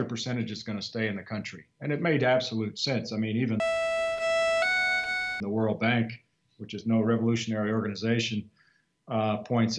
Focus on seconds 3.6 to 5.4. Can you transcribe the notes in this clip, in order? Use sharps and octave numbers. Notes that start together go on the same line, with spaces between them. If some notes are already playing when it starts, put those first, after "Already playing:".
Already playing: E5
E5
F#5
F#5